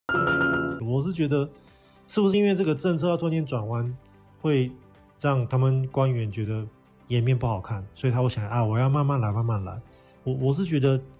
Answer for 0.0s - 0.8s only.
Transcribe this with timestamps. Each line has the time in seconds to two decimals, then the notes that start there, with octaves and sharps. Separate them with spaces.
0.09 F6
0.14 E2 C#3 F3 E6
0.27 F6
0.41 F6
0.53 F6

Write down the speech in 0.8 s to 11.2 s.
我是觉得，是不是因为这个政策要突然间转弯，会让他们官员觉得颜面不好看，所以他会想啊，我要慢慢来，慢慢来。我我是觉得